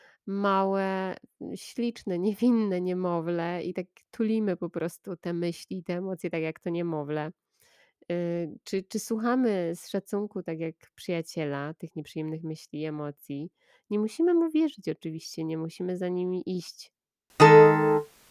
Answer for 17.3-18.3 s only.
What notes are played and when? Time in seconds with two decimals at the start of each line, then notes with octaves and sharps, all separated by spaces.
17.40 D#3 G#3 A4